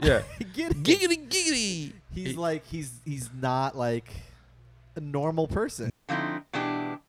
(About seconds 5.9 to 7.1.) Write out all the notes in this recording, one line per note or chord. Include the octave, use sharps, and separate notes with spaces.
D3 F3 C4 D#4 E4
B2 E3 G#3 D4 G4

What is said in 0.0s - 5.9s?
Yeah. I get it. giggity giggity. He's He- like, he's he's not like a normal person.